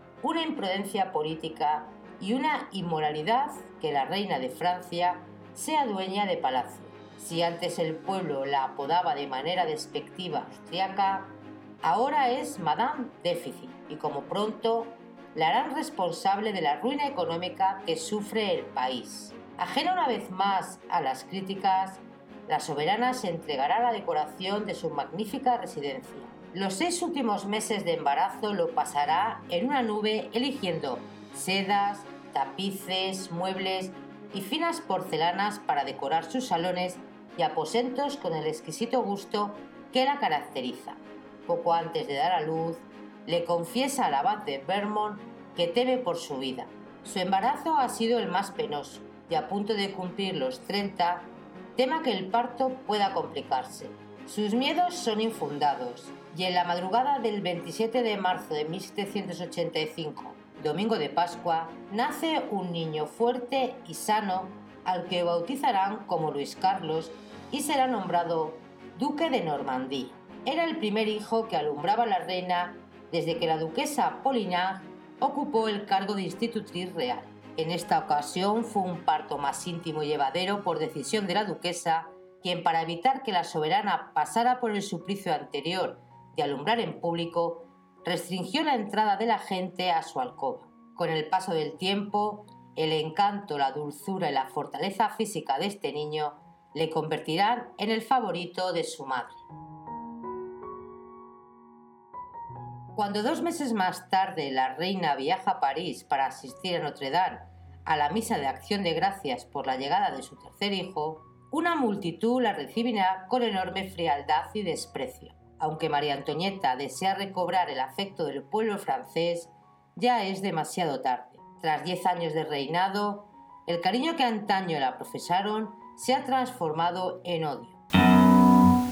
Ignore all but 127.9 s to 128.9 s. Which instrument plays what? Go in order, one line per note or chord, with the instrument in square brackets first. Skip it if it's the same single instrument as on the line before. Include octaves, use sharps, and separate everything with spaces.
[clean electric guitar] F#2 [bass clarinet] B3